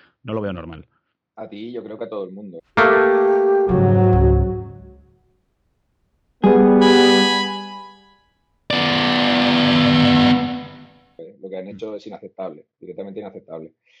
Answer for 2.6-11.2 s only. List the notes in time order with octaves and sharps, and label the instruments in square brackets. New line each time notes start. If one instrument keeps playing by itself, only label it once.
[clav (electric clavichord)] A3 A#3 [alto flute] G4
[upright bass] F2 C#3 [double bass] G#2 F#3 [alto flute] F#4
[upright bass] C#2
[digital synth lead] G3 [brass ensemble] B3 [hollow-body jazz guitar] G#4
[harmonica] G#5 B5
[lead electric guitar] B3 D5